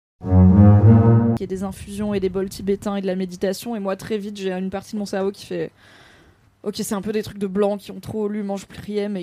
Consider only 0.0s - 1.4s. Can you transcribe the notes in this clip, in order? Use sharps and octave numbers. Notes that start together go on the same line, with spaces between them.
F#2
G#2
A#2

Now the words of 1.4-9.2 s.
il y a des infusions et des bols tibétains et de la méditation, et moi très vite j'ai une partie de mon cerveau qui fait. Ok, c'est un peu des trucs de blancs qui ont trop lu Mange Pluriem et